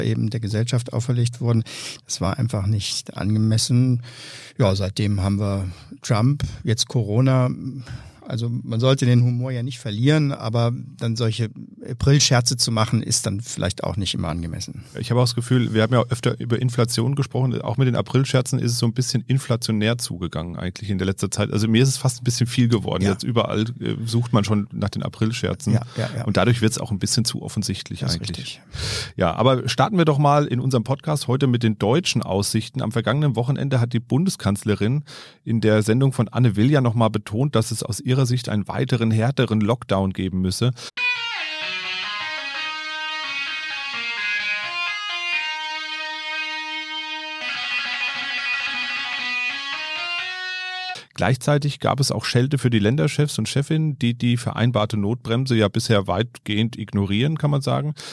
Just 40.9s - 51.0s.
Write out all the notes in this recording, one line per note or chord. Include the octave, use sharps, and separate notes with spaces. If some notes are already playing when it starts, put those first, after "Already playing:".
B4
A#4
D#4
F#3
F#3
G#3
D#4
C#4
D#4
C#4
D#4
C#4
A#3
G#3
G#3
F4
G#4
F4
D#4
B3
C#4
B3
C#4
B3
C#4
B3
C#4
B3
C#4
B3
C#4
B3
C#4
B3
C#4
B3
C#4
B3
C#4
B3
C#4
B3
C#4
B3
C#4
D#4
F4
F#4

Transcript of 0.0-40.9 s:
eben der Gesellschaft auferlegt wurden. Das war einfach nicht angemessen. Ja, seitdem haben wir Trump, jetzt Corona. Also man sollte den Humor ja nicht verlieren, aber dann solche Aprilscherze zu machen, ist dann vielleicht auch nicht immer angemessen. Ich habe auch das Gefühl, wir haben ja öfter über Inflation gesprochen. Auch mit den Aprilscherzen ist es so ein bisschen inflationär zugegangen eigentlich in der letzten Zeit. Also mir ist es fast ein bisschen viel geworden. Ja. Jetzt überall äh, sucht man schon nach den Aprilscherzen. Ja, ja, ja. Und dadurch wird es auch ein bisschen zu offensichtlich eigentlich. richtig. Ja, aber starten wir doch mal in unserem Podcast heute mit den deutschen Aussichten. Am vergangenen Wochenende hat die Bundeskanzlerin in der Sendung von Anne Will ja nochmal betont, dass es aus ihrer Sicht einen weiteren härteren Lockdown geben müsse.